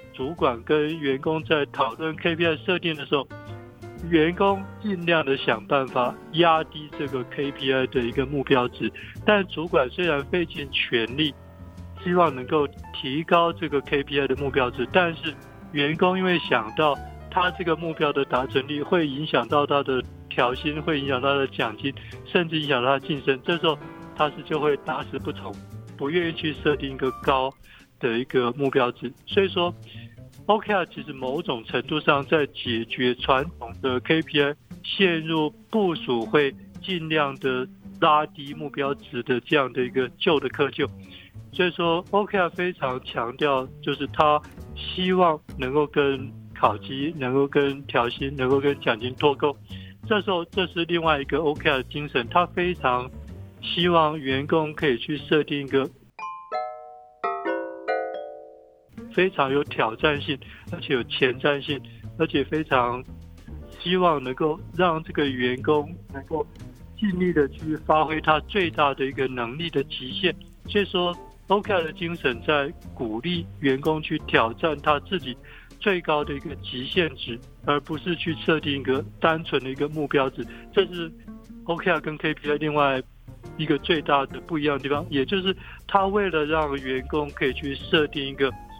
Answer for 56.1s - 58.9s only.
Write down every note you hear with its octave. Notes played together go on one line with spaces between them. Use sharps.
A5 C6
A#4 D#5 F#5
G4 A#4 F5 A5 D#6
E4 G4 C5 D5 B5
A4 C5 D#5 F5 F#5
D5